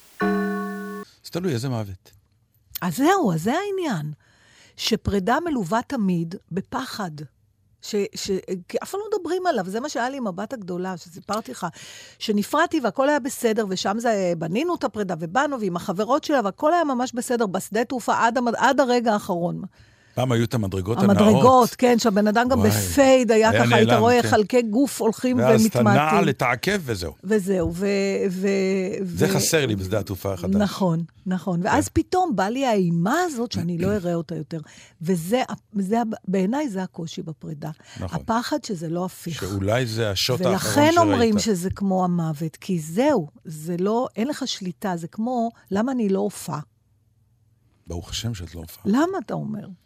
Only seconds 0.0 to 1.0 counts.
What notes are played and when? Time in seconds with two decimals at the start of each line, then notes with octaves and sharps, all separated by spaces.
0.20 G3 G#4 C#6 F#6 A6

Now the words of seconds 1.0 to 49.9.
אז תלוי איזה מוות. אז זהו, אז זה העניין. שפרידה מלווה תמיד בפחד. ש, ש, כי אף פעם לא מדברים עליו, זה מה שהיה לי עם הבת הגדולה, שסיפרתי לך, שנפרדתי והכל היה בסדר, ושם זה, בנינו את הפרידה ובאנו, ועם החברות שלה, והכל היה ממש בסדר, בשדה תעופה עד, עד הרגע האחרון. פעם היו את המדרגות הנאות. המדרגות, כן, שהבן אדם גם וואי, בפייד היה, היה ככה, היית נעלם, רואה כן. חלקי גוף הולכים ואז אתה נע ומתמעטים. לתעכב וזהו. וזהו, ו... ו... זה ו- חסר לי בשדה התעופה החדש. נכון, נכון. ואז פתאום בא לי האימה הזאת שאני לא אראה אותה יותר. וזה, זה, בעיניי זה הקושי בפרידה. נכון. הפחד שזה לא הפיך. שאולי זה השוט האחרון שראית. ולכן אומרים שזה כמו המוות, כי זהו, זה לא, אין לך שליטה, זה כמו, למה אני לא הופעה? ברוך השם שאת לא הופעה. למה אתה אומר?